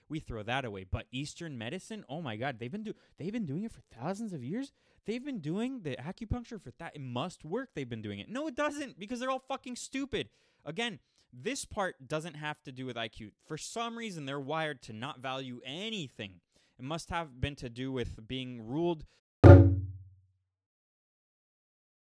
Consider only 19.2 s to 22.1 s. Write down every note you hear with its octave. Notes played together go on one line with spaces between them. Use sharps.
F#2 A2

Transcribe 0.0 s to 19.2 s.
We throw that away. But Eastern medicine, oh my God, they've been do they've been doing it for thousands of years. They've been doing the acupuncture for that. It must work. They've been doing it. No, it doesn't because they're all fucking stupid. Again, this part doesn't have to do with IQ. For some reason, they're wired to not value anything. It must have been to do with being ruled